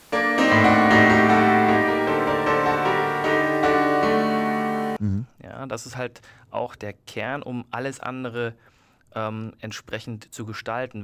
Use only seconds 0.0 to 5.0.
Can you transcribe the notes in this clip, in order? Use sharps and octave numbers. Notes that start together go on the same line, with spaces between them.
A#3 D4
C4 D#4
A2
D4 F#4
A2 D#4 G4
D#4 G4
G3 F#4 A4
A#3 D#4 G4
G4 A#4
D3 A4 C5
A#4 D5
D3 A4 C5
F#4 A4
G3 G4 A#4
D3 D#4 G4
D3 D4 F#4
A3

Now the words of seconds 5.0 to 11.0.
Mhm. Ja, das ist halt auch der Kern, um alles andere ähm, entsprechend zu gestalten.